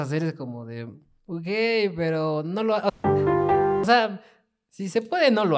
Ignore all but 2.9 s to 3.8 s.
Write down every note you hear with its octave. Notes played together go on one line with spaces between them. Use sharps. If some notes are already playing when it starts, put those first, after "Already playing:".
G2 D3 G3 G4
F4
G4